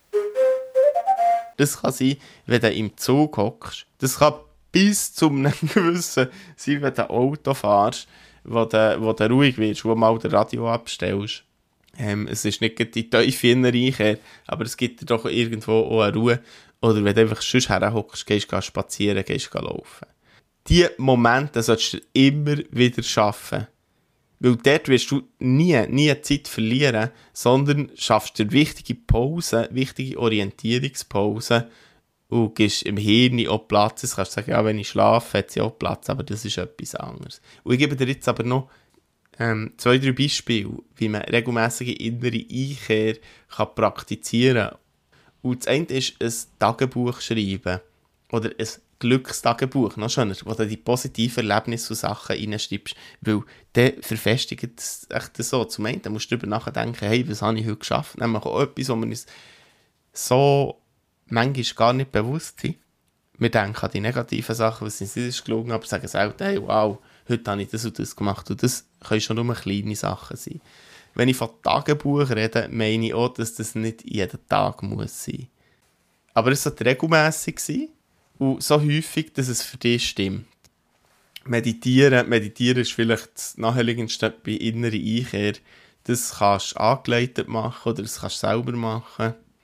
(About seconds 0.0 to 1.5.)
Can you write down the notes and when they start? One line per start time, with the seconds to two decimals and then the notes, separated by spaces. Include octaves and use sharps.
0.13 G#4
0.36 C5
0.75 C5
0.83 D5
0.95 F5
1.06 G5
1.18 F5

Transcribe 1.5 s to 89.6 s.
Das kann sein, wenn du im Zug hockst. Das kann bis zu einem gewissen sein, wenn du Auto fährst, wo du, wo du ruhig wirst, wo du mal das Radio abstellst. Ähm, es ist nicht die tiefe innere Einkehr, aber es gibt dir doch irgendwo auch eine Ruhe. Oder wenn du einfach sonst herhockst, gehst du spazieren, gehst laufen diese Momente solltest du immer wieder schaffen. Weil dort wirst du nie, nie Zeit verlieren, sondern schaffst dir wichtige Pausen, wichtige Orientierungspausen und gibst im Hirn auch Platz. Du kannst sagen, ja, wenn ich schlafe, hat sie auch Platz, aber das ist etwas anderes. Und ich gebe dir jetzt aber noch ähm, zwei, drei Beispiele, wie man regelmäßige innere Einkehr kann praktizieren kann. Und das eine ist ein Tagebuch schreiben oder ein Glückstagebuch, noch schöner, wo du die positiven Erlebnisse und Sachen reinschreibst, weil dann verfestigt es echt so. Zum einen musst du darüber nachdenken, hey, was habe ich heute geschafft? Nämlich auch etwas, wo man uns so manchmal gar nicht bewusst sind. Wir denken an die negativen Sachen, was uns ist gelungen, aber sagen selten, hey, wow, heute habe ich das und das gemacht. Und das können schon nur kleine Sachen sein. Wenn ich von Tagebuch rede, meine ich auch, dass das nicht jeden Tag muss sein. Aber es sollte regelmässig sein und so häufig, dass es für dich stimmt. Meditieren, meditieren ist vielleicht das naheliegendste bei innere Einkehr. Das kannst du angeleitet machen oder das kannst du selber machen.